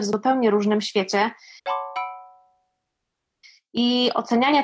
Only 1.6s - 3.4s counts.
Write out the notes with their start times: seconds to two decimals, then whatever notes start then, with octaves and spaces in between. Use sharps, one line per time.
1.66 C#5 F#5 A5 B5 C6 D6
1.96 F#5 B5 E6 D7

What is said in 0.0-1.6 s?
zupełnie różnym świecie.